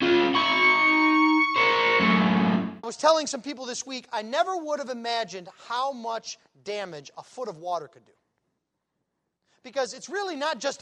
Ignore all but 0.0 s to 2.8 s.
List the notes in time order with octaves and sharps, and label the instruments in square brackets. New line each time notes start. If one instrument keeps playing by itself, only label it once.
[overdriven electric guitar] C#4 F4
[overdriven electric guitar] D#4 B5 [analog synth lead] C#6
[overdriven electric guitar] A#4 C5
F#2 A2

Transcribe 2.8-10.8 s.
was telling some people this week, I never would have imagined how much damage a foot of water could do. Because it's really not just